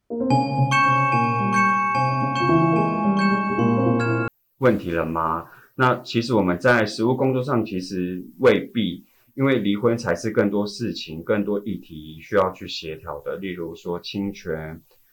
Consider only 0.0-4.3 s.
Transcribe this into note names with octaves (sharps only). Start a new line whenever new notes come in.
A#3
C4
C#3 C#4 G#5
C#3 C#4
C#6 G6 C#7 E7
C3 C4
A#2 A#3 G#5
G3
C#6 G6 C#7 E7
C3 C4 G#5
C4
C#3 C#4
F4 C#6 G6 C#7 E7
E3 E4
A#3
G#3 G#5
G3
C#6 G6 C#7 E7
G#3
G#3
A#2 A#3 C6
C4
A#2 A#3
F6 G#6 E7
E4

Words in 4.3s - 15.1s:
问题了吗？那其实我们在实务工作上其实未必，因为离婚才是更多事情、更多议题需要去协调的，例如说侵权。